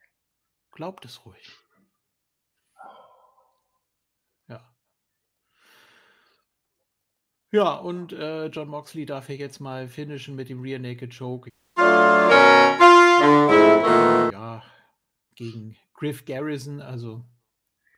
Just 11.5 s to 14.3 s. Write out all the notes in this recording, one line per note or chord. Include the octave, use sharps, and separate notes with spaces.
F#3 A3 D4 F4
B2 D#3 C#4 A#4
F4
D3
F2 G#2 A3 E4
A#2 D#3 E3 A3 B3